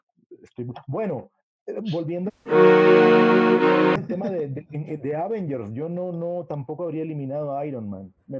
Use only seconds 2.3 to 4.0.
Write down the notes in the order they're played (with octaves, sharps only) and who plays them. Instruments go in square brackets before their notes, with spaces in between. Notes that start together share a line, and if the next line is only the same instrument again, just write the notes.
[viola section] D#3 F#3 A#3 F#4
D#3 F#3 C4 D#4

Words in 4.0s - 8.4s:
al tema de, de- de Avengers, yo no, no tampoco habría eliminado a Iron Man. Me